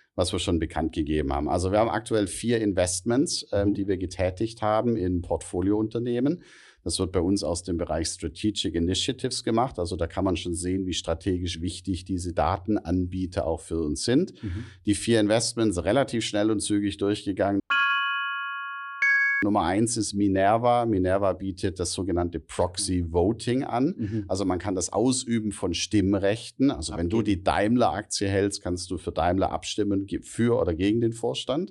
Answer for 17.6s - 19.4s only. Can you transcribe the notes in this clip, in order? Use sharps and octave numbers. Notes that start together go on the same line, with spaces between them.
C#6 F6 G#6 D#7 F#7
G#6 C#7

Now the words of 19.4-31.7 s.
Nummer eins ist Minerva. Minerva bietet das sogenannte Proxy Voting an. Mhm. Also man kann das Ausüben von Stimmrechten. Also okay. wenn du die Daimler-Aktie hältst, kannst du für Daimler abstimmen, für oder gegen den Vorstand.